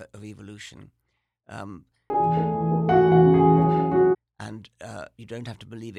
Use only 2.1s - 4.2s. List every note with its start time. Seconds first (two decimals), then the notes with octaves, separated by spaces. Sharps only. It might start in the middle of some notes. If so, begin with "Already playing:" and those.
Already playing: D4 G#4 G#5
2.19 E2
2.37 A3
2.54 E3
2.72 A3
2.88 A3 F#4 F#5
3.05 E2
3.11 F#4 F#5
3.23 C#3
3.34 G#4
3.40 E3
3.57 F#3 G#4
3.75 C#4
3.92 F#3 F#4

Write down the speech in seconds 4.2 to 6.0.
and uh, you don't have to believe